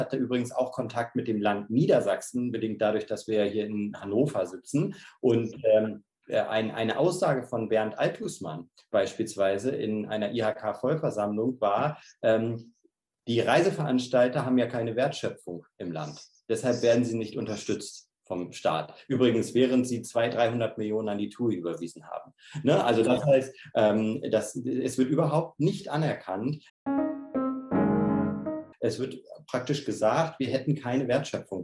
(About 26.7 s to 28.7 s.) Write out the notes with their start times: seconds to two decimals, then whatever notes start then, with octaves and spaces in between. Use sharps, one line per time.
26.86 C#4
26.98 D#4
27.35 C4
27.71 F#1 F#2 D#3 G#3 C#4
28.08 C#4
28.46 D#4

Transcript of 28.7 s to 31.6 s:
Es wird praktisch gesagt, wir hätten keine Wertschöpfung.